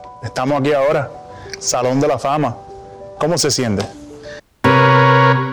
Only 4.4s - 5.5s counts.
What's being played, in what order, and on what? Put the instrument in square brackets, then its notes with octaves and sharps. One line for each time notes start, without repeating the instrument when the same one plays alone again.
[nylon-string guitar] C3 [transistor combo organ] A#4 B4 C#5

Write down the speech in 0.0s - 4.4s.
estamos aquí ahora. Salón de la Fama. ¿Cómo se siente?